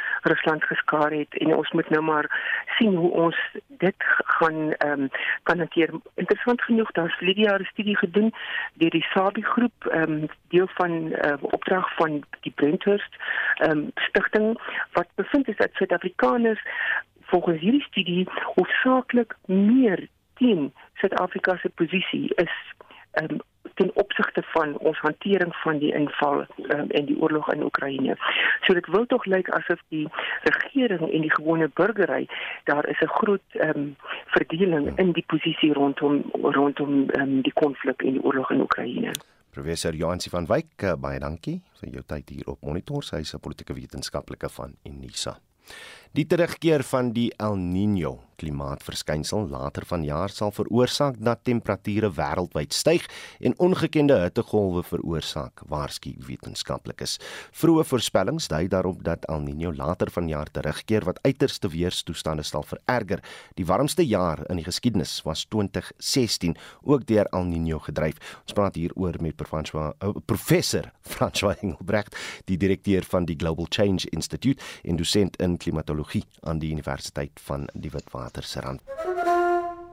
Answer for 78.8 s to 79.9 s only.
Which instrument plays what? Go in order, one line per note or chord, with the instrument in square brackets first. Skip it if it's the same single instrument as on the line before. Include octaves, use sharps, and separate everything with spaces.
[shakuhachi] C#5
E5
F#4
F5
F4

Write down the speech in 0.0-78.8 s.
Rusland geskaar het en ons moet nou maar sien hoe ons dit gaan ehm um, kan hanteer. Interessant genoeg, daar's Lydia 'n studie gedoen deur die Sabi groep, ehm um, deel van ehm uh, opdrag van die Brenthurst ehm um, stigting wat bevind is dat Suid-Afrikaners volgens hierdie studie hoofsaaklik meer teen Suid-Afrika se posisie is ehm um, ten opsigte van ons hantering van die inval um, en die oorlog in Oekraïne. So dit wil tog lyk asof die regering en die gewone burgery daar is 'n groot ehm um, verdeling in die posisie rondom rondom um, die konflik en die oorlog in Oekraïne. Professor Johansi van Wyk, eh, baie dankie vir jou tyd hier op Monitor. Hy is 'n politieke wetenskaplike van Unisa. Die terugkeer van die El Niño klimaatverskynsel later vanjaar sal veroorsaak dat temperature wêreldwyd styg en ongekende hittegolwe veroorsaak, waarsku wetenskaplikes. Vroeë voorspellings dui daarop dat El Niño later vanjaar terugkeer wat uiterste weerstoestande sal vererger. Die warmste jaar in die geskiedenis was 2016, ook deur El Niño gedryf. Ons praat hieroor met François, uh, professor François Engelbrecht, die direkteur van die Global Change Institute en dosent in klimatologie aan die Universiteit van die Witwatersrand.